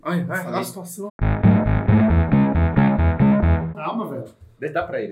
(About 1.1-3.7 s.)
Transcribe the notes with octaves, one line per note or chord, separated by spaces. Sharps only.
G#1
G#2 F#3 A3
G#1
G#2 F#3 A3
E2
C#3 G#3
E2
C#3 G#3
E2
C#3 G#3
E2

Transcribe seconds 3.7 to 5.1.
Calma, velho. Dá pra ele.